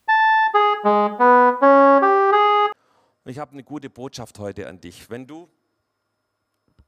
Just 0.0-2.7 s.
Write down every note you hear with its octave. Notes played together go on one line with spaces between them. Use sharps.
A5
G#4
G#3
B3
C#4
G4
G#4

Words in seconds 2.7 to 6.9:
Und ich habe eine gute Botschaft heute an dich. Wenn du,